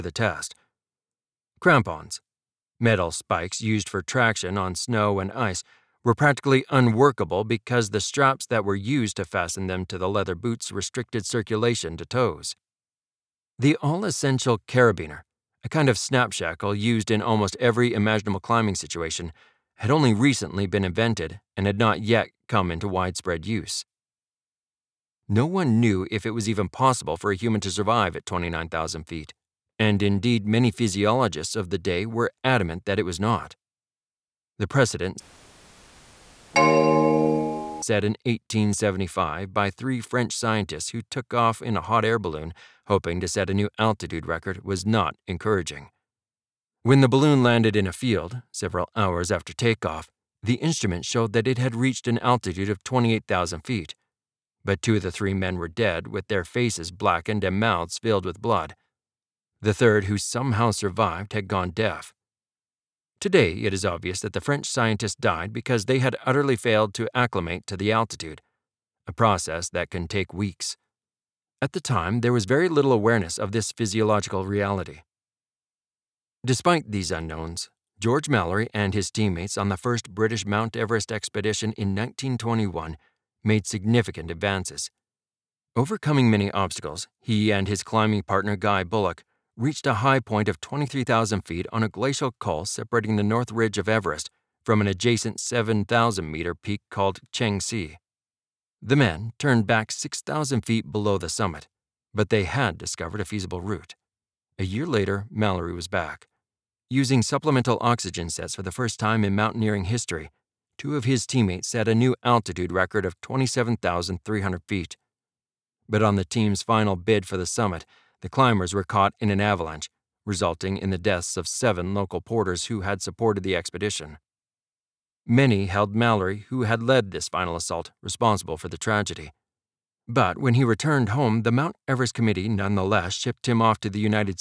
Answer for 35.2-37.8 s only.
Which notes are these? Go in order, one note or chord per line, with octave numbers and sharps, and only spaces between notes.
D#2 C#5 F5 G#5 C6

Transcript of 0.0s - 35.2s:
the test. Crampons, metal spikes used for traction on snow and ice, were practically unworkable because the straps that were used to fasten them to the leather boots restricted circulation to toes. The all essential carabiner, a kind of snap shackle used in almost every imaginable climbing situation, had only recently been invented and had not yet come into widespread use. No one knew if it was even possible for a human to survive at 29,000 feet, and indeed many physiologists of the day were adamant that it was not. The precedent